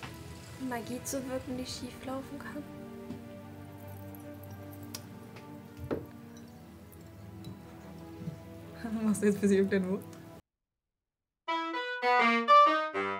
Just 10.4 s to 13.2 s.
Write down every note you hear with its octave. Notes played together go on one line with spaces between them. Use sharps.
E4
B4
B3
A#3
D5
D#4
G2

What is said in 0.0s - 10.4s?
Magie zu wirken, die schief laufen kann? Machst du jetzt für sie irgendein